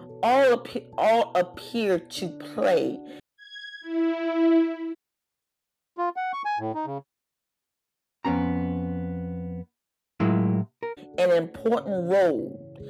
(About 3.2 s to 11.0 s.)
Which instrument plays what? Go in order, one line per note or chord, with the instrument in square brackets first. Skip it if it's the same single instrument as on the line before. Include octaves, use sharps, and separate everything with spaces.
[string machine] G#6
E4
[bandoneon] F4
F#5
C#6
G#5
A2
D#4
C#3
[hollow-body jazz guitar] F2 B3 C#4 A#5
A2 F#3 G#3 A#3 E4 F4
A#4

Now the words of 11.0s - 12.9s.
an important role